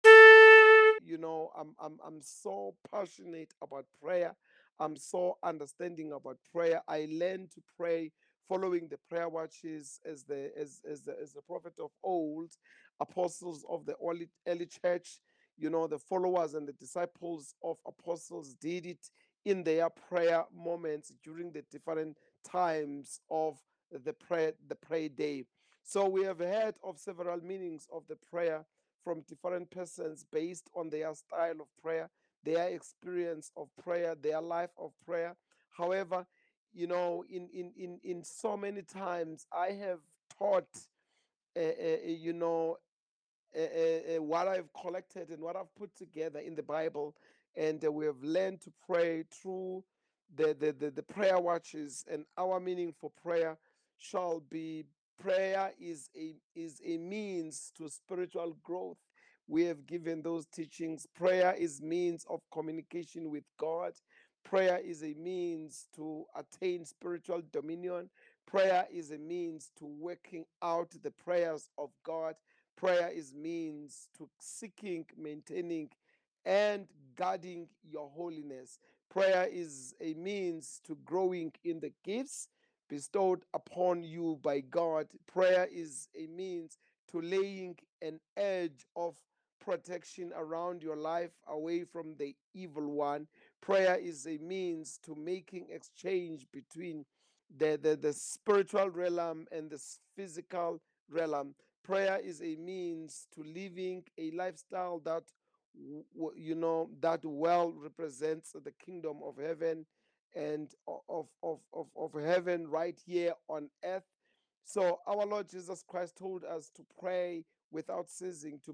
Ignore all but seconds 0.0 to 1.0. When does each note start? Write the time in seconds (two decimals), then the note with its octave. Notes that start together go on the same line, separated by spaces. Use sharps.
0.04 A4